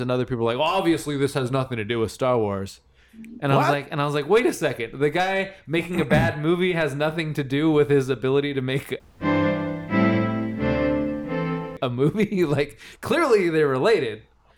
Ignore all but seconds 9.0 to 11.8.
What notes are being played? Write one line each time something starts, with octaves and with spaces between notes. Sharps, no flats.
G2 E3 G3 D4 C5
A2 G3 C4 E4
D2 C3 A3 D4 C5
E3 C4 A4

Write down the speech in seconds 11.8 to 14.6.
a movie. like, clearly they're related.